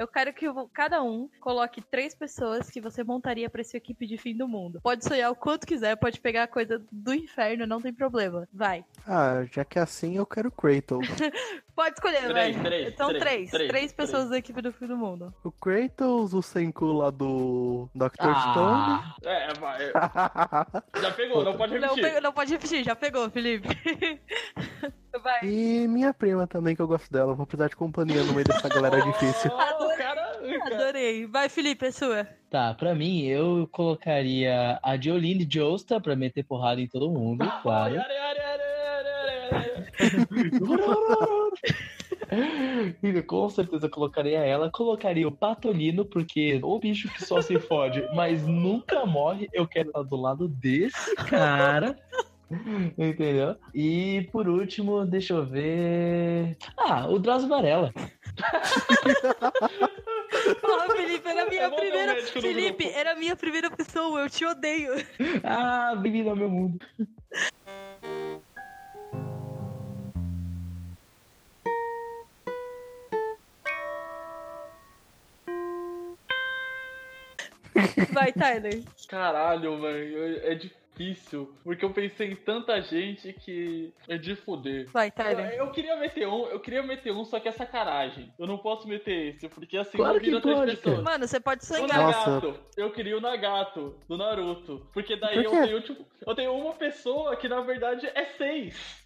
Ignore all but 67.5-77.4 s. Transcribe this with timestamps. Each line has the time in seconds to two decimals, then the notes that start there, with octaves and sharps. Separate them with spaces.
67.67 G3
68.03 D#3 A#3 G4
68.56 F#5 G5 G6 G#6
68.94 G#4
69.12 G#1 C3 D#3 E7
69.55 A1 G2
70.15 F2
71.66 A#4
72.47 B4
73.12 A4
73.66 E4 D5 C#6 G6 A#6 C#7 D#7
75.48 F4
76.30 C5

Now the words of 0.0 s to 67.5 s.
Eu quero que eu- cada um coloque três pessoas que você montaria pra sua equipe de fim do mundo. Pode sonhar o quanto quiser, pode pegar coisa do inferno, não tem problema. Vai. Ah, já que é assim, eu quero Kratos. Pode escolher, Três, vai. três, então, três, três. três, Três, pessoas três. da equipe do fim do mundo. o Kratos, o Senku lá do Dr. Ah, É, vai. Stone. Já pegou, não pode Não, repetir. pegou- não pode repetir, já pegou, Felipe. vai. e minha prima também, que eu gosto dela. Vou precisar de companhia no meio dessa galera difícil. Oh, cara, Adorei. Vai, Felipe, é sua. Tá, pra mim, eu colocaria a Jolene Joestar pra meter porrada em todo mundo, claro. Com certeza colocaria ela. Colocaria o Patolino, porque o bicho que só se fode, mas nunca morre. Eu quero estar do lado desse cara. Entendeu? E por último, deixa eu ver. Ah, o Drauzio Varela. Porra, era a minha um primeira. Felipe, era a minha primeira pessoa, eu te odeio. Ah, bem-vindo ao meu mundo.